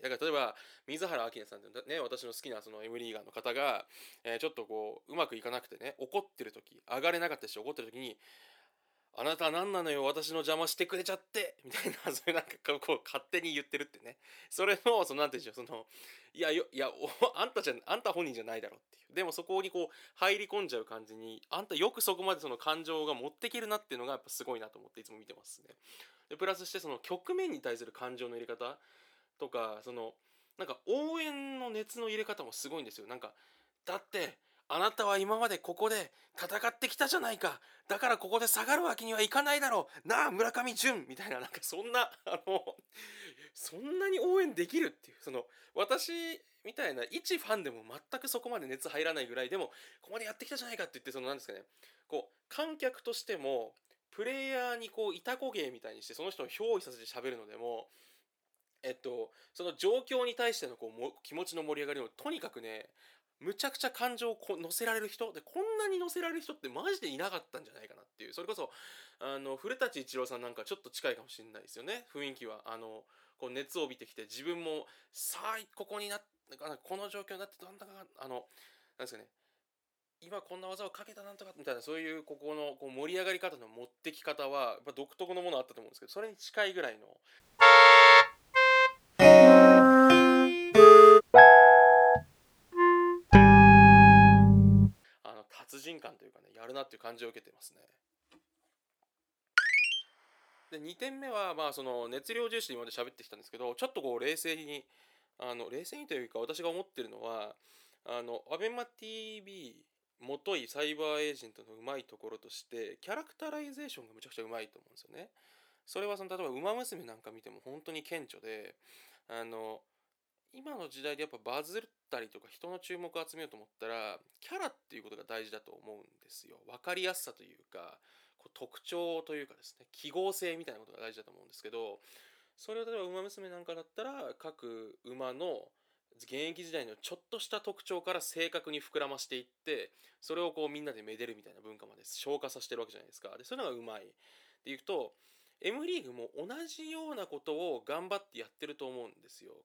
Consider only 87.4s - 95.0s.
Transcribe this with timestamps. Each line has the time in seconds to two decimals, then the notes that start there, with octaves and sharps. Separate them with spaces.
87.61 A4 A#4 C#5 F5
88.55 C5
89.20 F#3 C#4 D#4
89.39 C4
90.10 F4
90.75 A3 G#4
91.34 B4 E5 F#5 G#5 A5 G#6
92.75 F4
93.33 G#1 G3 G#5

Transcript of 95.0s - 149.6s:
あの達人感というかねやるなっていう感じを受けてますね。で2点目はまあその熱量重視で今まで喋ってきたんですけどちょっとこう冷静に あの冷静にというか私が思ってるのは あの ABEMATV もといサイバーエージェントのうまいところとしてキャラクタライゼーションがむちゃくちゃうまいと思うんですよね。それはその例えば「ウマ娘」なんか見ても本当に顕著であの今の時代でやっぱバズったりとか人の注目を集めようと思ったらキャラっていうことが大事だと思うんですよ。分かりやすさというかこう特徴というかですね記号性みたいなことが大事だと思うんですけどそれを例えば「ウマ娘」なんかだったら各馬の現役時代のちょっとした特徴から正確に膨らましていってそれをこうみんなでめでるみたいな文化まで消化させてるわけじゃないですかでそういうのがうまいっていうと M リーグも同じようなことを頑張ってやってると思うんですよ。